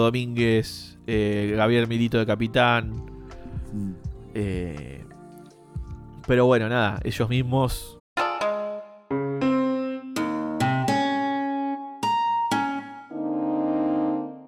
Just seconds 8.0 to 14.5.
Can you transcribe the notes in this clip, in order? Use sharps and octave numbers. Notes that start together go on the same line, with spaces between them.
F4 G#4 A4 D5
G#3
C#3
C4
D#2
C3
C#4
A#5
C#4
D3 A#3 C4 D4 D#4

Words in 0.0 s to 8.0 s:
Domínguez, eh, Gabriel Milito de capitán. Mm. Eh, pero bueno, nada, ellos mismos